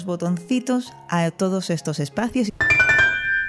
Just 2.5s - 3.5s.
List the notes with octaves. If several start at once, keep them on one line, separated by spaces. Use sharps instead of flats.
A6
D7
F#6
A6
G6